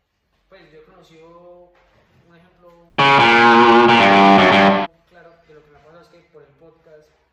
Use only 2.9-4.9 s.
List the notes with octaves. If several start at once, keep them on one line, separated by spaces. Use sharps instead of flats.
C#3
A#2
A#2
G2
F#2
G2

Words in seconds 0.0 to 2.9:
pues yo he conocido un ejemplo